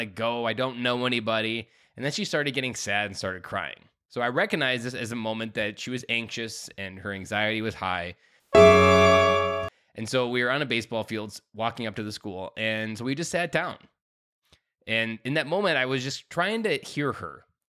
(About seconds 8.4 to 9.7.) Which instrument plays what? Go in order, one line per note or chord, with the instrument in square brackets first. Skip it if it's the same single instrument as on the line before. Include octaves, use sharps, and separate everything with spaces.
[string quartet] F#2 D6 [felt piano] G#4 [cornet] C#5 [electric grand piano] E5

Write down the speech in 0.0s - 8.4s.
go. I don't know anybody." And then she started getting sad and started crying. So I recognized this as a moment that she was anxious and her anxiety was high.